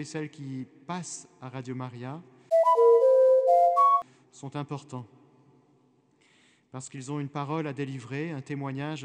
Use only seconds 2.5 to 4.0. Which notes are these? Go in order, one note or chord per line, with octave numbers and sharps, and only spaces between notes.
E5
B5
A#4
C5
F5
C#6